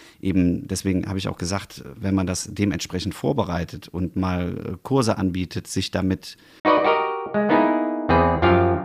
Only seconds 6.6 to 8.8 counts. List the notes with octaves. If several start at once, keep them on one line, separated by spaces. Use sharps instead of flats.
D#4 F#4 B4 D5 D#5
F#4 G4 A#4 D#5
G#3
A#3 B3 D#4 E4 G#4
E2 C4 G#4 B4
F#2 F3 F4 G4 F5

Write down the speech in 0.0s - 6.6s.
eben, deswegen habe ich auch gesagt, wenn man das dementsprechend vorbereitet und mal äh, Kurse anbietet, sich damit